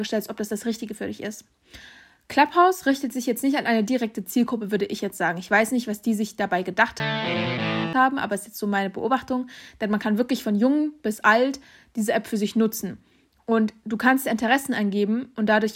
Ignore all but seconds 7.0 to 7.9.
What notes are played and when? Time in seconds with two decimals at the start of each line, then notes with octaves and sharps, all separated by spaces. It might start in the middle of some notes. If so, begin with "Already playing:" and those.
Already playing: D3 A3
7.24 B2 F3
7.35 A2
7.45 B2
7.58 A2 E3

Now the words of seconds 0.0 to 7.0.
stellst, ob das das Richtige für dich ist. Clubhouse richtet sich jetzt nicht an eine direkte Zielgruppe, würde ich jetzt sagen. Ich weiß nicht, was die sich dabei gedacht